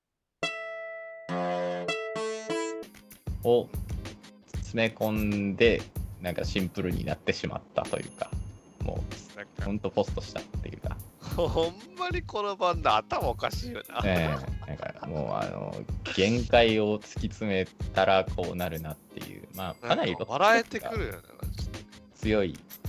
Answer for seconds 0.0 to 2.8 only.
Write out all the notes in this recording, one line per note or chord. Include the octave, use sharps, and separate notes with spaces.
E5
F2
E5
A3
E4